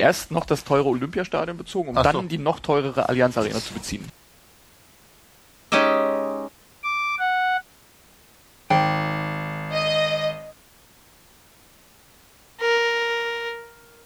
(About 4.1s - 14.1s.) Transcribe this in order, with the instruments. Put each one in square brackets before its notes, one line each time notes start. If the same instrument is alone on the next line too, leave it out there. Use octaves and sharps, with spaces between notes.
[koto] G#3 C#4 D#4 G4 D#5 E5
[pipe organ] D6
F#5
[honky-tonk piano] G#1 [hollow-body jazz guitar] G5
[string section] D#5
[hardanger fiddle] A#4